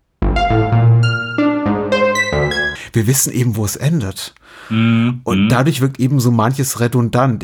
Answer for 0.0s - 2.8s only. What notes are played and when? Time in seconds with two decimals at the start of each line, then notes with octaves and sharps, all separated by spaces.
0.22 G1
0.36 F5
0.50 A2
0.72 A#2
1.03 F6
1.38 D4
1.66 G#2
1.92 C5
2.15 B6
2.32 D2
2.51 G#6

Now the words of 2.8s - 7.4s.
Wir wissen eben, wo es endet. Mm, und dadurch wirkt eben so manches redundant.